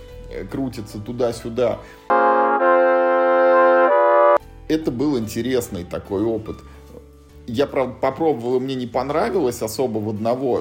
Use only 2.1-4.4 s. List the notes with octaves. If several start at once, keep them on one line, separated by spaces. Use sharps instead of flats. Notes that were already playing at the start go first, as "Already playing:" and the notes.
Already playing: A#3 C#4 F4 G#4 C5
C4 F4 A4 C5
F4 G#4 B4 D5